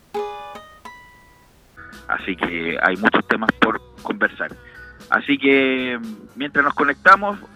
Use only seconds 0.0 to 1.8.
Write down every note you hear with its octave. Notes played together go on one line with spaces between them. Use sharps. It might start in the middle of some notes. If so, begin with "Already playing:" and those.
G#4 B4 D5
D#5
B5